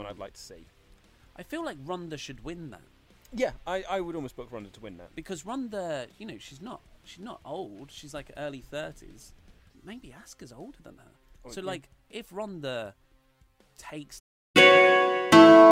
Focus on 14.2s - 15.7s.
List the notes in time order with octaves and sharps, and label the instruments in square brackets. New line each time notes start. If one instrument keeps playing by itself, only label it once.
[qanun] F#4 B4 C#5
[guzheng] A3 [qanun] E4